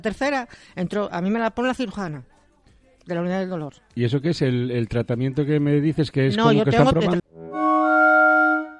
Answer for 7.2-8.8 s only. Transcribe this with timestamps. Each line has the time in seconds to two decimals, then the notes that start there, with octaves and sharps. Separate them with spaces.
7.26 E2
7.53 D#4 F#5 C#6
7.83 F6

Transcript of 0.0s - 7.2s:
tercera entró, a mí me la pone la cirujana de la unidad del dolor. ¿Y eso qué es? ¿El, el tratamiento que me dices que es no, como yo que tengo están el probando?